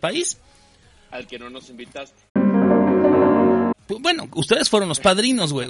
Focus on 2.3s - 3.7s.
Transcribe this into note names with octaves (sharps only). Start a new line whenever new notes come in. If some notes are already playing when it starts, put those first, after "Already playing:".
G3 C4
A#3
F#2
A#3 D4
F#3 C4 D#4
D4 F#4
F#2
A#3 D4
F#3 A#3